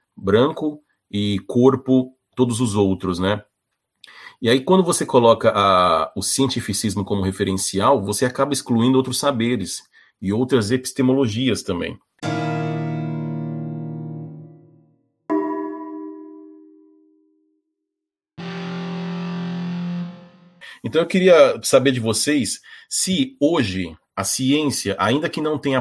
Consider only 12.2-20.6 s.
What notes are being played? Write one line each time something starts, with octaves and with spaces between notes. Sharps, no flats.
A#2 D#3 C#4 D4 E4
D#4 F4 G4 E5 B5
F3 G4